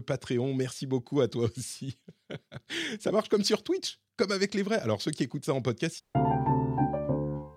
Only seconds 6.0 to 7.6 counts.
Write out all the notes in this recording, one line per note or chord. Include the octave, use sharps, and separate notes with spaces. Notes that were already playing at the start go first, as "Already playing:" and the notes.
D2 C3 F5
A5
G5
D2 C3 A5
D2 D3 G5
D5
D2 D3 C5